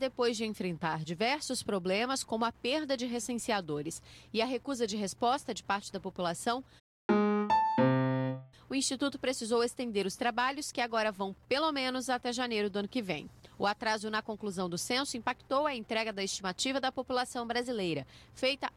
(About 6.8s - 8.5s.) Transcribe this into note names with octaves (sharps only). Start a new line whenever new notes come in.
G#3
A5
C3